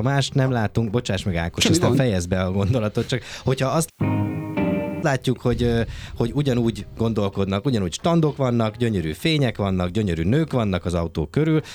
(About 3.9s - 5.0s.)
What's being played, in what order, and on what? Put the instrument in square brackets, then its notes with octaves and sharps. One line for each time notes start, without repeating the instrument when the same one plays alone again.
[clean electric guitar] G#2 D#3 G#3 C4 D#4
F2 D#3 G3 D4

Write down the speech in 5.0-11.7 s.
látjuk, hogy, hogy ugyanúgy gondolkodnak, ugyanúgy standok vannak, gyönyörű fények vannak, gyönyörű nők vannak az autó körül,